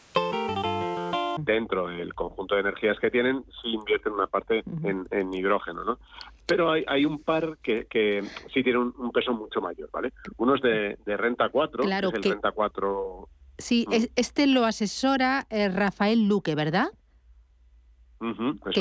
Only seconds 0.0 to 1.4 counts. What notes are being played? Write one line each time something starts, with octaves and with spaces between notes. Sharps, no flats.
F3 A4 C5
A3 G4 A#4
G2 A4
G4
G2 F4 A4
F3
F3
D4 F4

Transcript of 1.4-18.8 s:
dentro del conjunto de energías que tienen sí invierten una parte en, hidrógeno, ¿no? Pero hay, hay un par que, que sí tienen un, peso mucho mayor, ¿vale? Uno es de, Renta 4, claro que es el Renta 4... Sí, este lo asesora Rafael Luque, ¿verdad? Que,